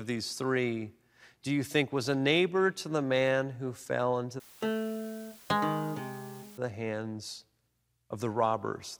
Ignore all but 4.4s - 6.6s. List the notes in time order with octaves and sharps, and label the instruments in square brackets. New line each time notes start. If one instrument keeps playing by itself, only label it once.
[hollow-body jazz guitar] A3
[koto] G#3
[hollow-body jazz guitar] D#3
C3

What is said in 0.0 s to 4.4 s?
of these three do you think was a neighbor to the man who fell into